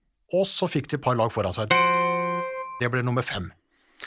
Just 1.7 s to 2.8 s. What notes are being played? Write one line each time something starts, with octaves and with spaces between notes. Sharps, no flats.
F3 F#4 C5 F#5 C6 D7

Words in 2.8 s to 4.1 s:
Det ble nummer fem.